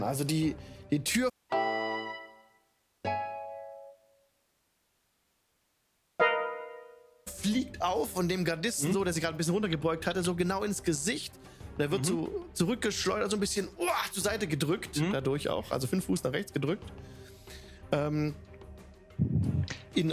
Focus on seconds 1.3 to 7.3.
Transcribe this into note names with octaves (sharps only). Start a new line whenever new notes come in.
A2 G4 E5 B5
C#5 E5 G#5
A#4 B4 D#5 F5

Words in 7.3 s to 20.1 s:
fliegt auf und dem Gardisten so, der sich gerade ein bisschen runtergebeugt hatte, so genau ins Gesicht. Und er wird so zurückgeschleudert, so ein bisschen uah, zur Seite gedrückt, dadurch auch. Also fünf Fuß nach rechts gedrückt. Ähm, in